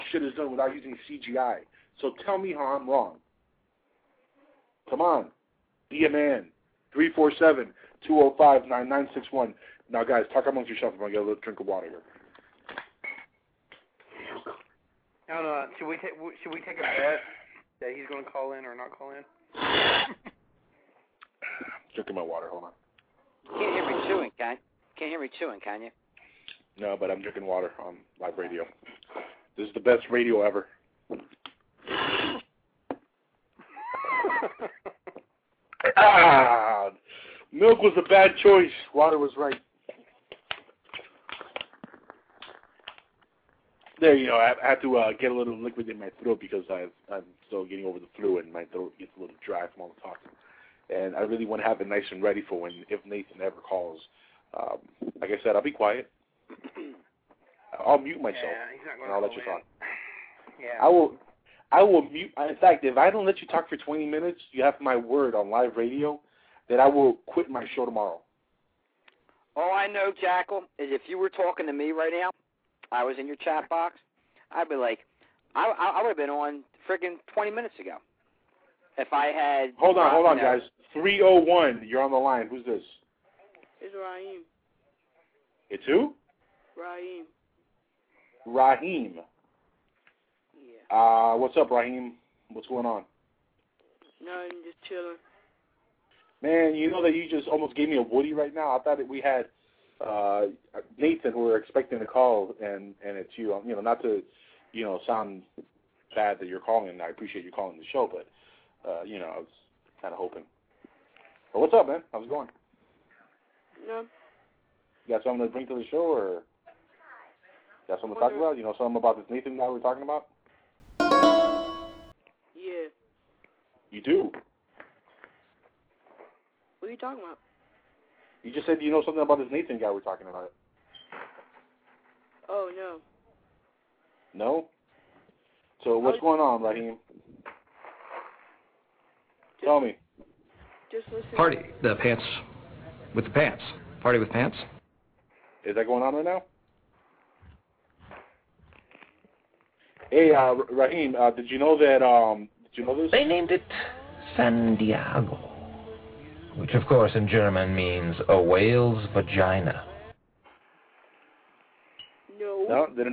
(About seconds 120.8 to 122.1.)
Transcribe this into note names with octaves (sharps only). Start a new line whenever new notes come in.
F4
C#5
E4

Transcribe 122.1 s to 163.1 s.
Yeah. You do. What are you talking about? You just said you know something about this Nathan guy we're talking about. Oh no. No? So what's going on, Raheem? Tell me. Just listen. Party. The pants. With the pants. Party with pants. Is that going on right now? Hey, uh, Raheem, uh, did you know that? Um, did you know this? They named it San Diego. Which, of course, in German means a whale's vagina. No. No, didn't